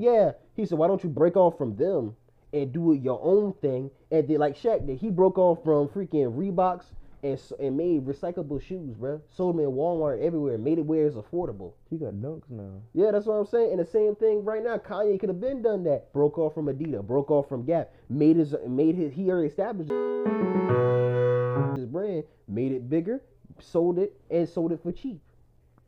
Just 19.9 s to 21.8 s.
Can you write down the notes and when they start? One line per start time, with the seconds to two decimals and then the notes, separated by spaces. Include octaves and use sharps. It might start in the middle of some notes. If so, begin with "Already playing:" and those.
Already playing: B3 G#4
20.25 A3 A4
20.41 F#3
20.55 F#3
20.69 B2 B4
21.13 B4
21.56 C#3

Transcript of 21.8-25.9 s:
his brand, made it bigger, sold it, and sold it for cheap.